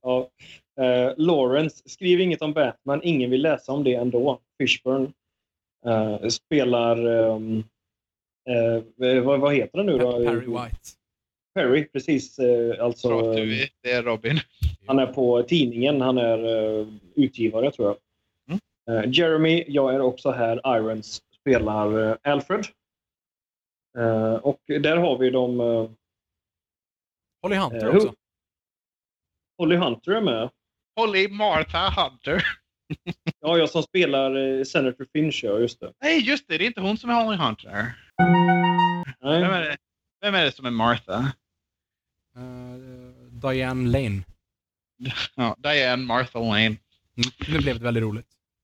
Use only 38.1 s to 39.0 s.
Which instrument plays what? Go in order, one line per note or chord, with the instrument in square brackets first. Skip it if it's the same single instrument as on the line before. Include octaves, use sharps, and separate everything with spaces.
[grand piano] F3 [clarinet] F#5
[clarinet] A#5
F#5
A#5
A#5